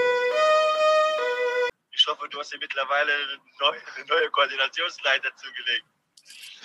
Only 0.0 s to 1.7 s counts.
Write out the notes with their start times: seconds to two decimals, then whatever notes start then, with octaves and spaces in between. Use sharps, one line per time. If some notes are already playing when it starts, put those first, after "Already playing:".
Already playing: B4
0.33 D#5
0.77 D#5
1.20 B4